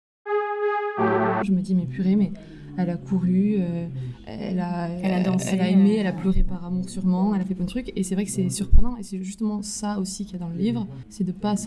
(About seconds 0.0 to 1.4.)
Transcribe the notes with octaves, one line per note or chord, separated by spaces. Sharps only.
G#4
G#4
A2 F#3 A3 G4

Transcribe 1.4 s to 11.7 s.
Je me dis, mais purée, mais elle a couru, euh, elle, a, elle, a dansé, elle a aimé, elle a pleuré par amour sûrement, elle a fait plein de trucs. Et c'est vrai que c'est surprenant. Et c'est justement ça aussi qu'il y a dans le livre, c'est de pas se